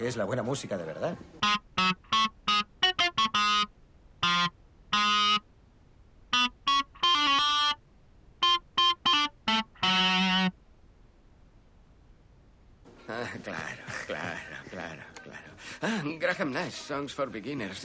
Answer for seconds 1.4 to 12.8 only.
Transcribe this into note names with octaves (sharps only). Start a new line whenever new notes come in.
G#3
F#3
A3
G#3
F#4
F4
A3
G#3
F3
G#3
B3
C#4
F4
D4
C#4
D4
F4
F4
F4
D4
A3
F#3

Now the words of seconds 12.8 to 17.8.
Ah, claro, claro, claro, claro. Ah, Graham Nash, Songs for Beginners.